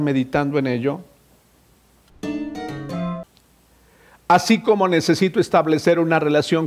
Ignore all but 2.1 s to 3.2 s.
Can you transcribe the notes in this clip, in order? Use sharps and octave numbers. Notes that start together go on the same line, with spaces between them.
A3 D4 D#4
A#4 F#5
C#3
F3 F4 C5 E5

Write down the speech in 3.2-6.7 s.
Así como necesito establecer una relación